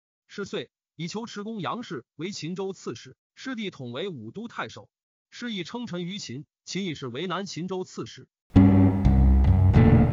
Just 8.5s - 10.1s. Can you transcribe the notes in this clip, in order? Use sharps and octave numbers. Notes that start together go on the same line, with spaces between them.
G2 G3 C#4
C2
F#2
E1 D2 A#2 A3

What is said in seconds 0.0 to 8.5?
是岁，以求持公杨氏为秦州刺史，师弟统为武都太守。师亦称臣于秦，秦亦是为南秦州刺史。